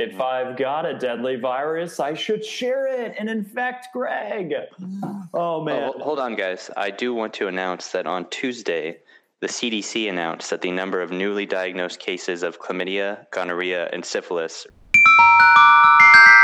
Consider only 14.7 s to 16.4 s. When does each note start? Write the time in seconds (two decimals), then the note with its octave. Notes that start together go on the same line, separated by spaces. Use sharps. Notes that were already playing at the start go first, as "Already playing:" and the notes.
14.94 D7
15.06 E6
15.19 A#5
15.40 F#6
15.56 D6
15.70 E6
15.84 E6
16.00 C7
16.14 G6
16.26 B6